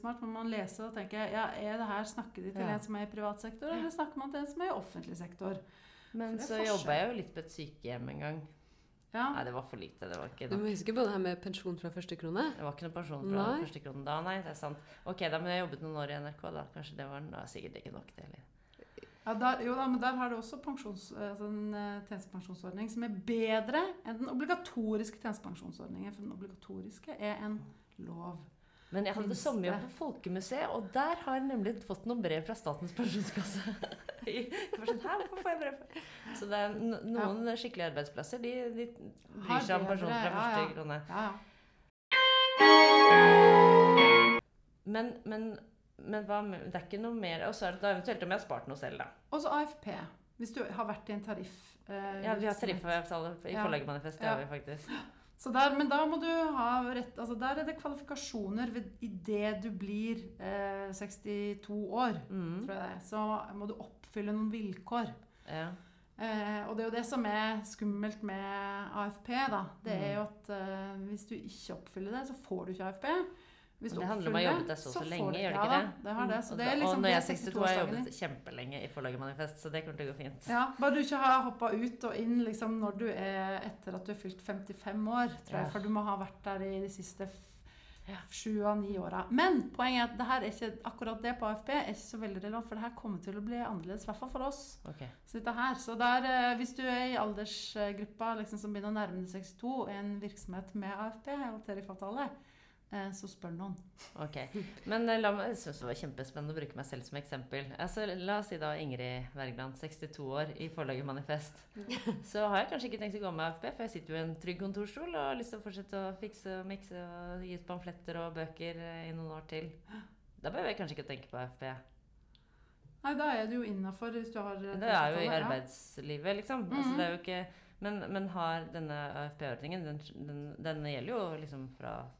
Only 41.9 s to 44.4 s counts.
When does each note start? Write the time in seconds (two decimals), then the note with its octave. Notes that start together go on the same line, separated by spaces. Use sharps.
42.13 C5
42.60 C#4 D#4 G#4 C#6
43.10 F2 A#4 G#5
43.53 B5
43.97 A#2 C#6